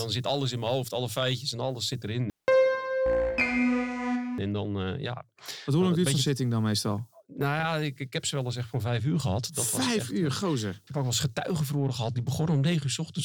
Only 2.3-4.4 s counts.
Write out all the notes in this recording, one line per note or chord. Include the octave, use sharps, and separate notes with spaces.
C5
A#1
B3 C7 D7 D#7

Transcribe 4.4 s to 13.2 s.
En dan, eh, ja. Wat hoe lang duurt een zo'n zitting dan meestal? Nou ja, ik, ik heb ze wel eens echt van vijf uur gehad. Dat was Vijf echt- uur, gozer. Ik heb ook wel eens getuigen verloren gehad. Die begonnen om negen uur 's ochtends.